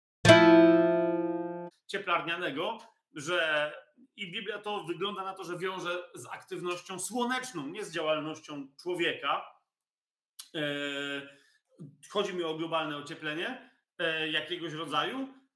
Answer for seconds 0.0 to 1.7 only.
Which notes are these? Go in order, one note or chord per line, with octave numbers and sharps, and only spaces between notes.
F3 E4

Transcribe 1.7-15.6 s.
cieplarnianego, że i Biblia to wygląda na to, że wiąże z aktywnością słoneczną, nie z działalnością człowieka. E, chodzi mi o globalne ocieplenie e, jakiegoś rodzaju.